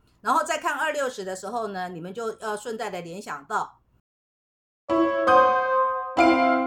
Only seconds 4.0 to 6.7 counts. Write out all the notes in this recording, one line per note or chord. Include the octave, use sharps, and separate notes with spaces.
E4 C#5
C5 F#5 D#6 G6
C4 E4 F5 D7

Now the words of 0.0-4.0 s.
然后再看二六十的时候呢，你们就要顺带的联想到。